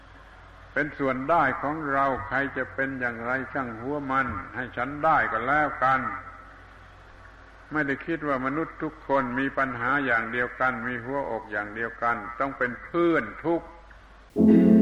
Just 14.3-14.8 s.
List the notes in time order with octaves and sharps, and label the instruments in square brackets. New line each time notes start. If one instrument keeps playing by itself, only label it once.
[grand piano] F#3 A3 C4 E4 G#4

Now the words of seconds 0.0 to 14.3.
เป็นส่วนได้ของเราใครจะเป็นอย่างไรช่างหัวมัน ให้ฉันได้ก็แล้วกันไม่ได้คิดว่ามนุษย์ทุกคนมีปัญหาอย่างเดียวกัน มีหัวอกอย่างเดียวกัน ต้องเป็นเพื่อนทุก